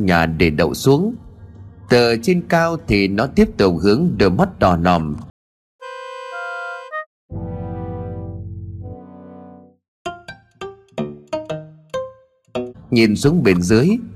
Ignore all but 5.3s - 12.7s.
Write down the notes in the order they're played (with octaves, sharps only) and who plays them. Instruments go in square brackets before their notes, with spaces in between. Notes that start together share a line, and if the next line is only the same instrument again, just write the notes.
[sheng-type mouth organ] B4 C5 G6
[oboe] F5
D#5
[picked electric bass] F#1 A2 F3 [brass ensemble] E3 G3 B3
[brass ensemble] F#2 D3 B3
[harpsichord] F4
G5
G4
D2
D#4
D#3
C5
B2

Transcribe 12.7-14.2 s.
nhìn xuống bên dưới,